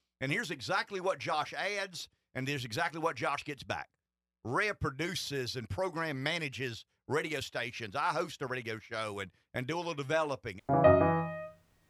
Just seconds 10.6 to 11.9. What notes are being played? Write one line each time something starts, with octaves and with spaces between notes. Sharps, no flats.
C#3 E3
F#2 D#5
E3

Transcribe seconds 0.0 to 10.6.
and here's exactly what Josh adds and there's exactly what Josh gets back. Red produces and program manages radio stations. I host a radio show and and do a little developing.